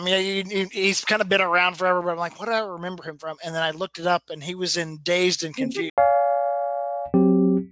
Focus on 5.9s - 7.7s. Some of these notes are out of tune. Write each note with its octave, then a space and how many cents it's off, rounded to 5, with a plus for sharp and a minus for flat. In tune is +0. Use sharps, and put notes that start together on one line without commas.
C#5 +45 F5 +0 G#5 +0
F#3 +0 C4 +0 G4 +0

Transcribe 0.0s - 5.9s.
I mean, he, he's kind of been around forever, but I'm like, what do I remember him from? And then I looked it up, and he was in Dazed and Confused.